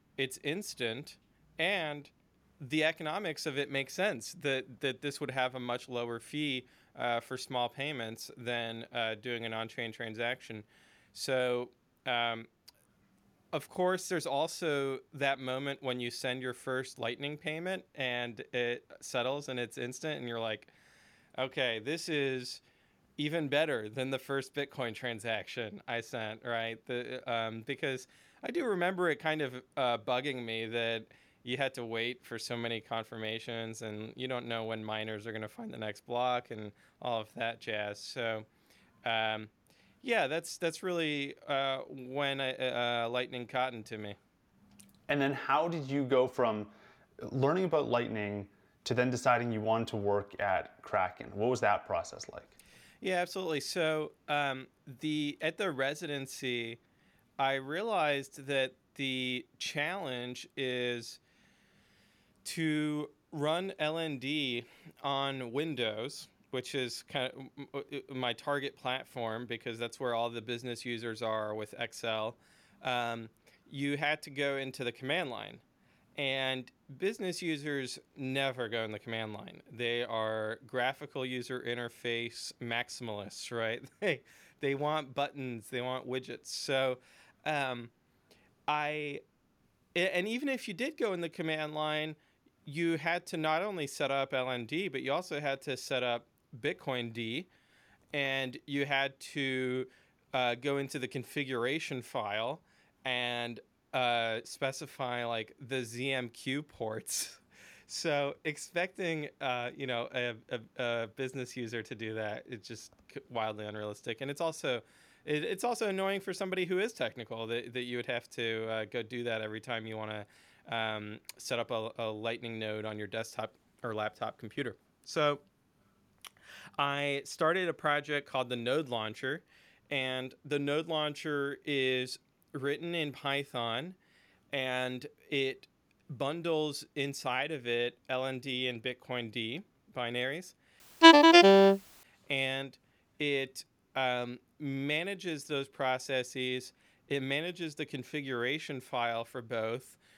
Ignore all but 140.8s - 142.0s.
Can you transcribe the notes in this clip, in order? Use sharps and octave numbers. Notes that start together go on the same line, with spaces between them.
E4
D4
E4
F4
G3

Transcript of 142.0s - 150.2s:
and it um, manages those processes. It manages the configuration file for both